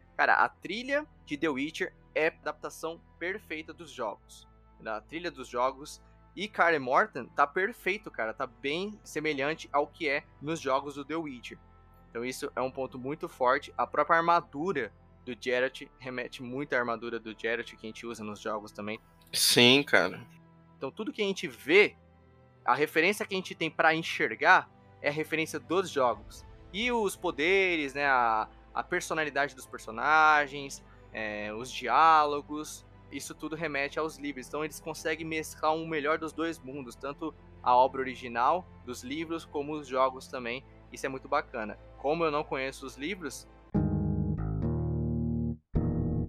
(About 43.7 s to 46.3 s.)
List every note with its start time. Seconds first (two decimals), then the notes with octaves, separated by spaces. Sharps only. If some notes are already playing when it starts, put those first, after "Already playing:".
43.74 D2 G2 D#3 G#3
44.37 G#1
44.62 D#2 A#2
45.75 D1 E2 A#2 D#3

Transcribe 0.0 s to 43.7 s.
Cara, a trilha de The Witcher é a adaptação perfeita dos jogos. A trilha dos jogos e Karen Morton tá perfeito, cara, tá bem semelhante ao que é nos jogos do The Witcher. Então isso é um ponto muito forte. A própria armadura do Geralt remete muito à armadura do Geralt que a gente usa nos jogos também. Sim, cara. Então tudo que a gente vê, a referência que a gente tem para enxergar é a referência dos jogos. E os poderes, né, a, a personalidade dos personagens, é, os diálogos, isso tudo remete aos livros. Então eles conseguem mesclar um melhor dos dois mundos, tanto a obra original dos livros como os jogos também. Isso é muito bacana. Como eu não conheço os livros,